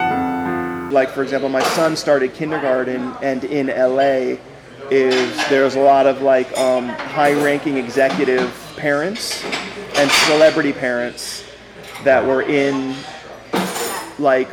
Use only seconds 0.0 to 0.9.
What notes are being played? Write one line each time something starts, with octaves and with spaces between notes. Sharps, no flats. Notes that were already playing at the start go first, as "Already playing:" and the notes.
Already playing: F2 F3 F#5 A5
F2
F3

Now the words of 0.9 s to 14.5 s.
like for example, my son started kindergarten, and in LA, is there's a lot of like um, high-ranking executive parents and celebrity parents that were in like